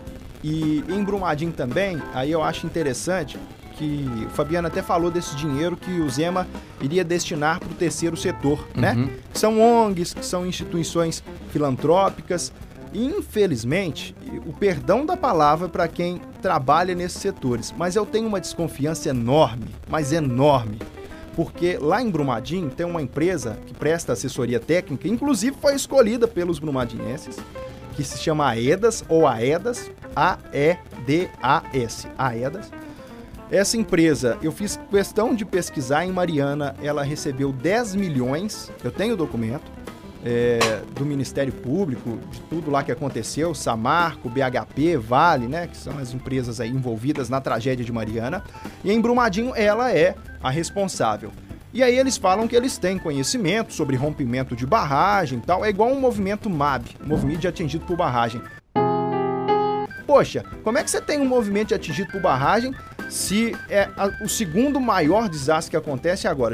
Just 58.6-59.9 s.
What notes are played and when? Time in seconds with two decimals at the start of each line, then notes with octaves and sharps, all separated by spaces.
58.75 C3 F3 G#4
59.12 G4
59.48 G#4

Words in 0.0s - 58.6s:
e em Brumadinho também, aí eu acho interessante que o Fabiano até falou desse dinheiro que o Zema iria destinar para o terceiro setor, né? uhum. né? Que são ONGs, que são instituições filantrópicas. E, infelizmente, o perdão da palavra para quem trabalha nesses setores, mas eu tenho uma desconfiança enorme, mas enorme, porque lá em Brumadinho tem uma empresa que presta assessoria técnica, inclusive foi escolhida pelos brumadinenses, que se chama AEDAS ou AEDAS, A-E-D-A-S, AEDAS. Essa empresa, eu fiz questão de pesquisar em Mariana, ela recebeu 10 milhões, eu tenho o documento, é, do Ministério Público, de tudo lá que aconteceu, Samarco, BHP, Vale, né, que são as empresas aí envolvidas na tragédia de Mariana. E em Brumadinho ela é a responsável. E aí eles falam que eles têm conhecimento sobre rompimento de barragem e tal, é igual um movimento MAB, movimento de atingido por barragem.